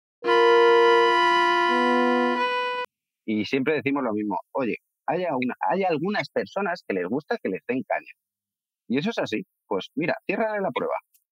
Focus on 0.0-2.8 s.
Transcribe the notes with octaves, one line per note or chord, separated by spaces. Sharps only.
F4 A#4 B5
B3
B4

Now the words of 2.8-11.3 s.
Y siempre decimos lo mismo, oye, hay, una, hay algunas personas que les gusta que les den caña. Y eso es así. Pues mira, cierra la prueba.